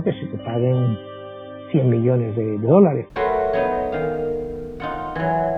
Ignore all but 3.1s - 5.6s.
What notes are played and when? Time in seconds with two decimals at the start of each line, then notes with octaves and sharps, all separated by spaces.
3.16 F#3 A3 F#4 A#4 B4 C6
3.53 F#3 B3 D#4
3.92 D#3 F5
4.80 D#4 F4 F#5
5.15 E3 F#3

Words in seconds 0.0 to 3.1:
Que se te paguen 100 millones de dólares